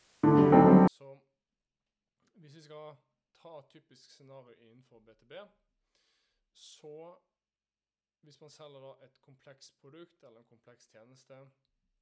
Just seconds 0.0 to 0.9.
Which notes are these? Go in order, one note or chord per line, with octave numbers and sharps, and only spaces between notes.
D3 A3
G3
F#3 G3 C4 D#4 A4
F#3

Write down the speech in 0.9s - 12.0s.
Så hvis vi skal ta et typisk scenario innenfor BTB, så hvis man selger et komplekst produkt eller en kompleks tjeneste,